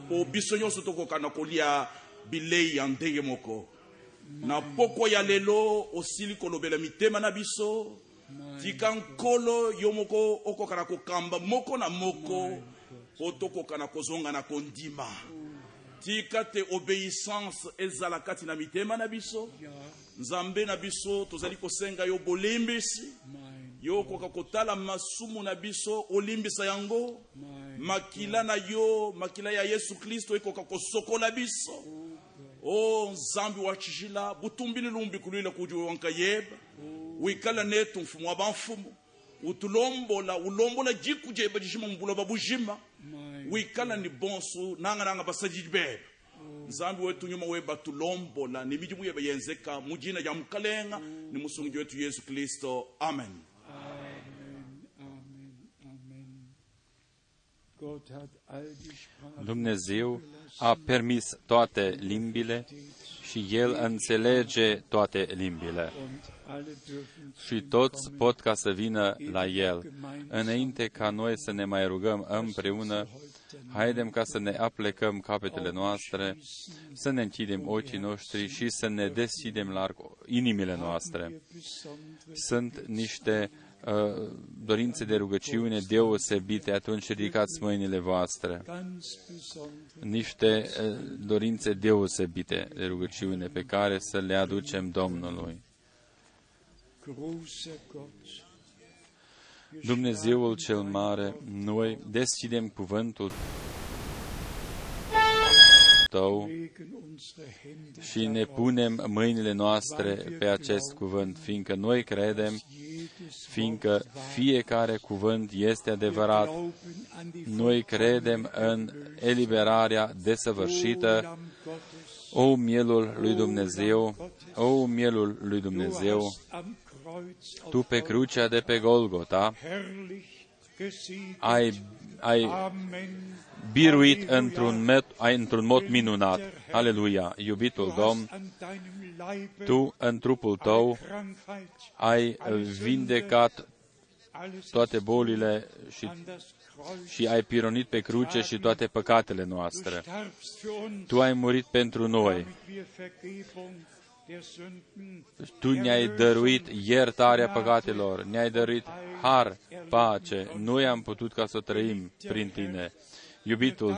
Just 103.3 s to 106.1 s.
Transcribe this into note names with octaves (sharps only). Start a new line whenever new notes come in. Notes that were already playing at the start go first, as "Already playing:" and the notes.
A4
G#6